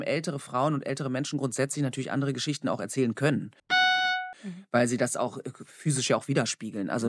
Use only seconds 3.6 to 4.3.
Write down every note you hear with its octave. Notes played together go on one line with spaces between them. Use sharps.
F#5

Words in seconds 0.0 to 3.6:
ältere Frauen und ältere Menschen grundsätzlich natürlich andere Geschichten auch erzählen können,